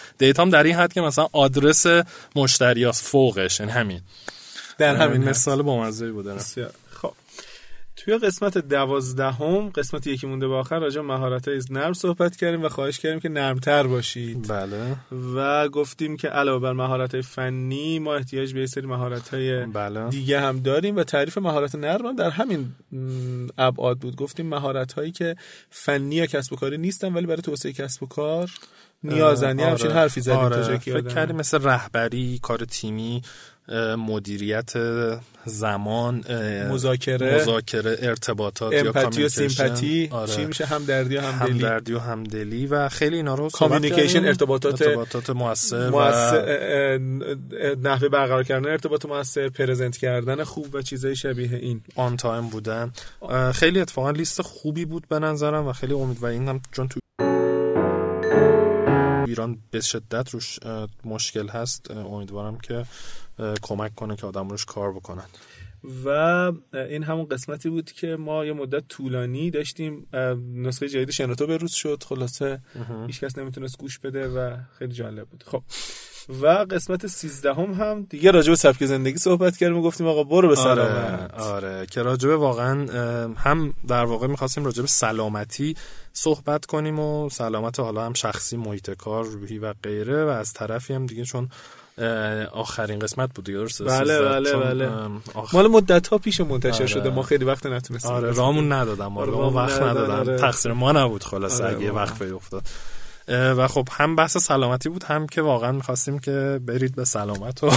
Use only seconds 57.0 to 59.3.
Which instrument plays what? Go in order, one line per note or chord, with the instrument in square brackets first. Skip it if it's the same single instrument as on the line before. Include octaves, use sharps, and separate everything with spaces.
[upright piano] B2 F#3 C#4 [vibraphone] A4
[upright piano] F#2 E3 B3 E4
[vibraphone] A4
[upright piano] F#2 D3 A3 E4 [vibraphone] G#4
[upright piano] E2 C#3 E3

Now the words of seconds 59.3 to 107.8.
ایران به شدت روش مشکل هست امیدوارم که کمک کنه که آدم روش کار بکنن. و این همون قسمتی بود که ما یه مدت طولانی داشتیم نسخه جدید شنوتو بروز شد خلاصه هیچکس نمی‌تونست گوش بده و خیلی جالب بود خب و قسمت 13 هم, هم دیگه راجع به سبک زندگی صحبت کردیم و گفتیم آقا برو به سلامت آره, آره. که راجع به واقعا هم در واقع می‌خواستیم راجع به سلامتی صحبت کنیم و سلامت حالا هم شخصی محیط کار روحی و غیره و از طرفی هم دیگه چون آخرین قسمت بود درست بله بله بله. مال مدت ها پیش منتشر آره. شده. ما خیلی وقت نتونستیم آره رامون ندادم. ما آره وقت ندادم. آره. تقصیر ما نبود خلاص آره اگه وقفه افتاد. و خب هم بحث سلامتی بود هم که واقعا می‌خواستیم که برید به سلامت و